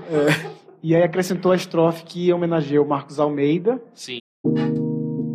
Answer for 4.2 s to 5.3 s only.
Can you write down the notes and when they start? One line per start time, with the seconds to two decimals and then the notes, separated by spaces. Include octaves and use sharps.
4.44 C3 D#3 A#3
5.19 A#3